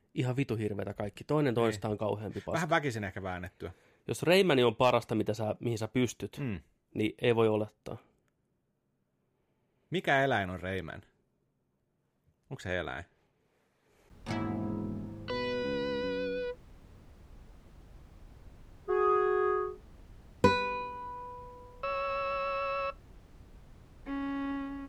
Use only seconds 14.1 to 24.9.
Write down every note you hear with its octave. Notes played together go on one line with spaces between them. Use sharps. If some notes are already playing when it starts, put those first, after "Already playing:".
E1 D#2 G#2 E4
B2 B4
C#2
F#2
F#4 G#4
B4
C#5 E6
C#4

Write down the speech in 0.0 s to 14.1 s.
ihan vitu hirveitä kaikki. Toinen toistaan kauheampi paska. Vähän väkisin ehkä väännettyä. Jos Reimäni on parasta, mitä sä, mihin sä pystyt, mm. Mm. niin ei voi olettaa. Mikä eläin on Reiman? Onko se eläin?